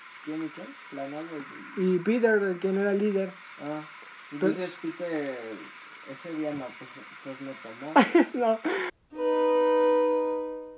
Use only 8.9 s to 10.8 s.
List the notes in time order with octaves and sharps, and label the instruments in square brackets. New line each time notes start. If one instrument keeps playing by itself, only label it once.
[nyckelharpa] D#4 B4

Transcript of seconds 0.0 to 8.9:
¿Quién y quién? La novia y... Peter, el no era el líder, Ah, entonces Peter ese día no, pues, pues no tomó. no,